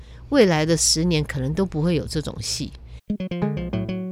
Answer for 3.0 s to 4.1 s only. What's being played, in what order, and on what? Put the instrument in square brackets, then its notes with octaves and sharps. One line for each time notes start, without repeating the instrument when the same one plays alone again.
[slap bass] G#3
F#3
F3
[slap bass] D3 [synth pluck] G#3
[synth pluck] B1 [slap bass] F3
[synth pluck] A2 [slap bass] F#3
[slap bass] F#3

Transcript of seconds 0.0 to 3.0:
未来的十年可能都不会有这种戏，